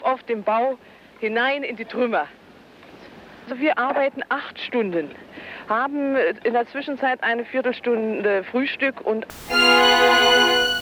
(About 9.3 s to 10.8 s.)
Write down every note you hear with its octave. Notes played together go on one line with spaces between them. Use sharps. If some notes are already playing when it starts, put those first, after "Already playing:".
B3 F4 G#4 F6
F#6
F#6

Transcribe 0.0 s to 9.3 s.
auf den Bau hinein in die Trümmer. Also wir arbeiten acht Stunden, haben in der Zwischenzeit eine Viertelstunde Frühstück und